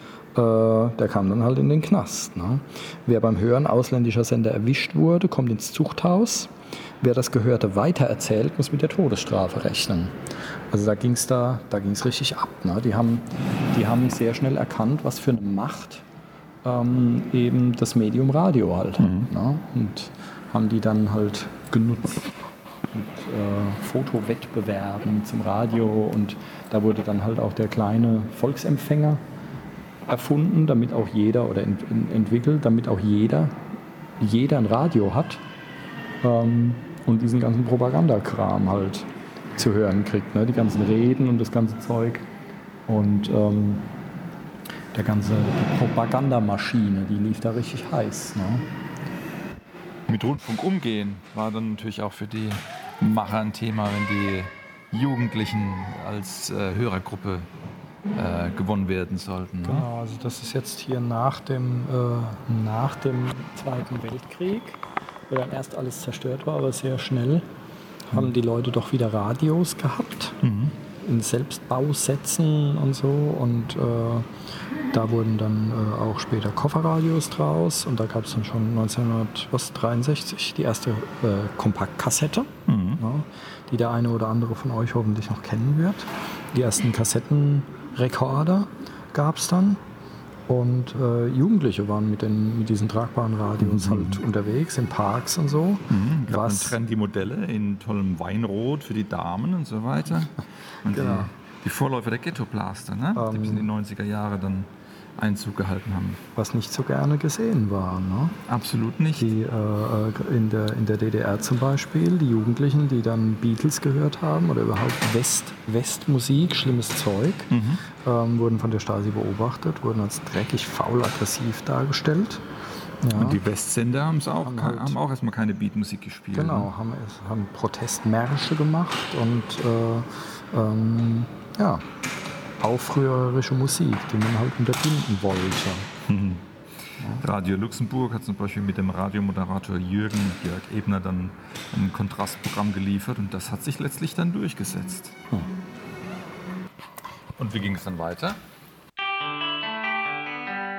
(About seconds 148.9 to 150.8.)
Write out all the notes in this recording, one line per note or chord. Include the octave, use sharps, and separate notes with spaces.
G4
D3
E4
A3
G4
D3
B3
G3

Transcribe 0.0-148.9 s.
Äh, der kam dann halt in den Knast. Ne? Wer beim Hören ausländischer Sender erwischt wurde, kommt ins Zuchthaus. Wer das Gehörte weitererzählt, muss mit der Todesstrafe rechnen. Also da ging es da, da ging's richtig ab. Ne? Die, haben, die haben sehr schnell erkannt, was für eine Macht ähm, eben das Medium Radio halt. Mhm. Ne? Und haben die dann halt genutzt mit äh, Fotowettbewerben zum Radio und da wurde dann halt auch der kleine Volksempfänger erfunden, damit auch jeder oder ent entwickelt, damit auch jeder, jeder ein Radio hat ähm, und diesen ganzen Propagandakram halt zu hören kriegt, ne? die ganzen Reden und das ganze Zeug und ähm, der ganze die Propagandamaschine, die lief da richtig heiß. Ne? Mit Rundfunk umgehen war dann natürlich auch für die Macher ein Thema, wenn die Jugendlichen als äh, Hörergruppe äh, gewonnen werden sollten. Ne? Genau, also das ist jetzt hier nach dem, äh, nach dem Zweiten Weltkrieg, wo dann erst alles zerstört war, aber sehr schnell mhm. haben die Leute doch wieder Radios gehabt. Mhm. In Selbstbausätzen und so und äh, da wurden dann äh, auch später Kofferradios draus und da gab es dann schon 1963 die erste äh, Kompaktkassette, mhm. ja, die der eine oder andere von euch hoffentlich noch kennen wird. Die ersten Kassettenrekorder gab es dann. Und äh, Jugendliche waren mit, den, mit diesen tragbaren Radios mhm. halt unterwegs, in Parks und so. Mhm. Was trendy Modelle in tollem Weinrot für die Damen und so weiter. Und genau. die, die Vorläufer der Ghetto Blaster, ne? Ähm, die bis in die 90er Jahre dann Einzug gehalten haben. Was nicht so gerne gesehen war. Ne? Absolut nicht. Die, äh, in, der, in der DDR zum Beispiel, die Jugendlichen, die dann Beatles gehört haben oder überhaupt West, Westmusik, schlimmes Zeug, mhm. ähm, wurden von der Stasi beobachtet, wurden als dreckig, faul, aggressiv dargestellt. Ja. Und die Westsender haben es auch, haben, halt, haben auch erstmal keine Beatmusik gespielt. Genau, ne? haben, haben Protestmärsche gemacht und äh, ähm, ja, aufrührerische Musik, die man halt unterbinden wollte. Mhm. Radio Luxemburg hat zum Beispiel mit dem Radiomoderator Jürgen Jörg Ebner dann ein Kontrastprogramm geliefert und das hat sich letztlich dann durchgesetzt. Hm. Und wie ging es dann weiter?